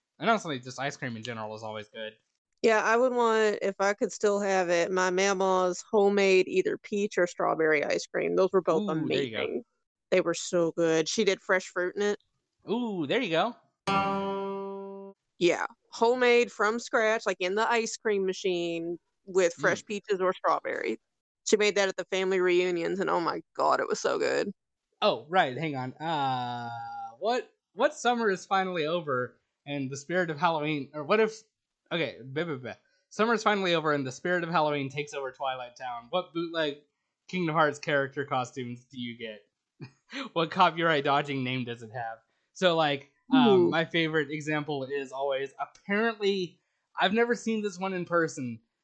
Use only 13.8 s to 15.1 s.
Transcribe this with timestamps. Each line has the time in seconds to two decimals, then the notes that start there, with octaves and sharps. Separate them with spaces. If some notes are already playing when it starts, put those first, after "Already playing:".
13.87 G3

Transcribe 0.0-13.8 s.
And honestly, just ice cream in general is always good. Yeah, I would want if I could still have it. My mama's homemade either peach or strawberry ice cream. Those were both Ooh, there you go. amazing. They were so good. She did fresh fruit in it. Ooh, there you go.